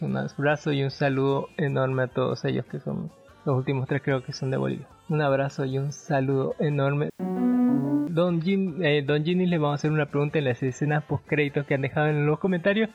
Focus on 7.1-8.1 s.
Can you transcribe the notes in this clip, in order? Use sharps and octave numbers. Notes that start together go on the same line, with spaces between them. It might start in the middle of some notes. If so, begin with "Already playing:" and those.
F#3
B3
B3
C#3
D4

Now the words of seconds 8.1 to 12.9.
Don, Jin, eh, Don Ginny le vamos a hacer una pregunta en las escenas post créditos que han dejado en los comentarios.